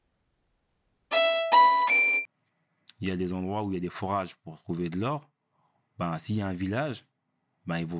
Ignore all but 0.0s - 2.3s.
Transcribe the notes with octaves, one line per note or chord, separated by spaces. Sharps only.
E5
B5
D7